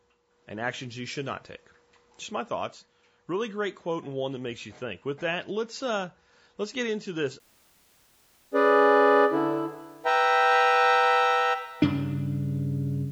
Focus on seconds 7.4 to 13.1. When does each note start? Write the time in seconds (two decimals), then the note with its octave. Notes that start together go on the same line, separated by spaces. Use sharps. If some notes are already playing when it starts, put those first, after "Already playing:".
8.54 C#4 G#4 B4 D5
9.32 D3 E4
10.05 B4 E5 G5 A#5
11.82 G2 C#3 D4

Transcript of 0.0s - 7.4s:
and actions you should not take. Just my thoughts. Really great quote and one that makes you think. With that, let's uh, let's get into this.